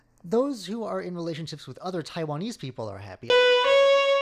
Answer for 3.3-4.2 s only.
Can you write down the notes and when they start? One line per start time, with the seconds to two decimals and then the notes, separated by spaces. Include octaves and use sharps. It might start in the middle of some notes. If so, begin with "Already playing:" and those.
Already playing: B4
3.66 C#5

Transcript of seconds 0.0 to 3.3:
those who are in relationships with other Taiwanese people are happy.